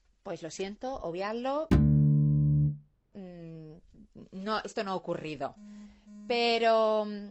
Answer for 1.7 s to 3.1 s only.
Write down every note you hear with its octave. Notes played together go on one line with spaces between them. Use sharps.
D2 D3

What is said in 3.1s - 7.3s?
mm, No, esto no ha ocurrido. Pero,